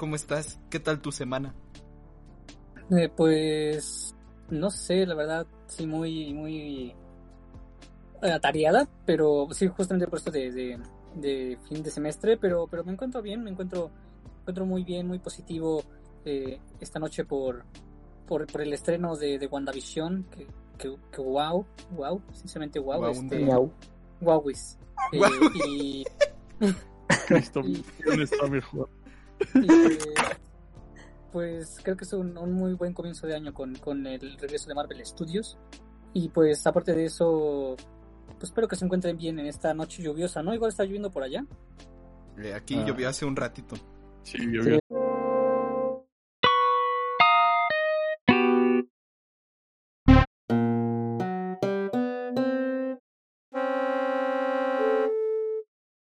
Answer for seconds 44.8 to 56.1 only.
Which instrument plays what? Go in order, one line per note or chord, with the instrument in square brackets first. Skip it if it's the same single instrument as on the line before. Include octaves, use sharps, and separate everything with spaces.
[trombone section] D2 A#3 C4 C5
[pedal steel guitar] B4 C#6
F5 A#5 D#6
D#5
B3 F#4 G4
[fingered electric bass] D1 [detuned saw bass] C4
[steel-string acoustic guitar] A#2
F#3
G3
B3
C4
[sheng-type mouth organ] C4 C#4
[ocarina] A4